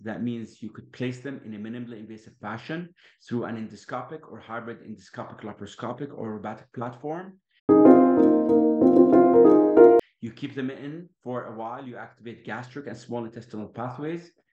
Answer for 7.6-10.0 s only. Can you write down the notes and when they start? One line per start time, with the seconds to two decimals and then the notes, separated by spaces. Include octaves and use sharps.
7.69 D#4 G#4
7.85 C4 F4
8.17 A#3 D#4
8.49 A#3 D#4
8.81 C4 F4
8.96 C4 F4
9.13 C4 F4
9.34 A#4
9.44 D#4 G#4
9.77 F4 A#4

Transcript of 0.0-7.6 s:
That means you could place them in a minimally invasive fashion through an endoscopic or hybrid endoscopic laparoscopic or robotic platform.